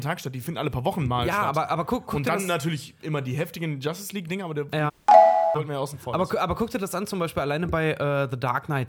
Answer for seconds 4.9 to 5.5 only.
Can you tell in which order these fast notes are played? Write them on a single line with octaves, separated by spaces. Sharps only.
G#5 F#5 E5